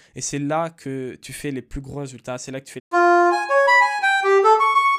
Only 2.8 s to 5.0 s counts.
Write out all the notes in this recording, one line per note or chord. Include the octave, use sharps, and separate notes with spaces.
F4
G#5
C#5
B5
G#5
G5
G4
A4
C#6
C#6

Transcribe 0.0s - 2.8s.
Et c'est là que tu fais les plus gros résultats, c'est là que tu fais